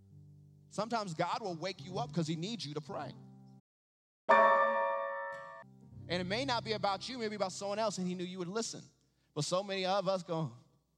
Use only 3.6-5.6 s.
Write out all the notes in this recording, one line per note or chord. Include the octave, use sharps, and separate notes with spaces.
C#5 E5 A#5 C#6 D6 A6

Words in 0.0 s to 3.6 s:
Sometimes God will wake you up because He needs you to pray.